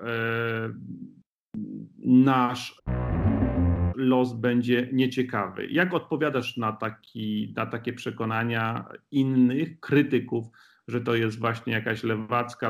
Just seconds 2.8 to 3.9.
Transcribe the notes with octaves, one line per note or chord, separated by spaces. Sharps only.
B1
G1 E2
G2 A3 A#3 C#4
B1 C4
F2
F2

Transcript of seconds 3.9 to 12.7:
los będzie nieciekawy. Jak odpowiadasz na, taki, na takie przekonania innych krytyków, że to jest właśnie jakaś lewacka,